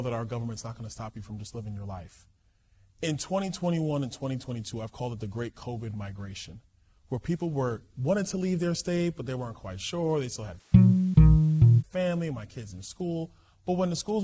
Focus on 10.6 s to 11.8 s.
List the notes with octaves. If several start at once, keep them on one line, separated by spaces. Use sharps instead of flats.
A#2 F#3
A#1 D#3
A#2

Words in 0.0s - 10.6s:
that our government's not going to stop you from just living your life. In 2021 and 2022, I've called it the great COVID migration, where people were wanted to leave their state, but they weren't quite sure. They still had